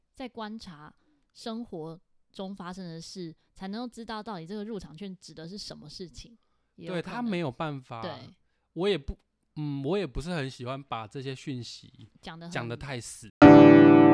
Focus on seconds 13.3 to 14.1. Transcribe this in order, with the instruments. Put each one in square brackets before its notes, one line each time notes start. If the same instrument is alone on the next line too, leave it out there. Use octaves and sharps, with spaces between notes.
[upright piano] A2 E3 G3 [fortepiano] D3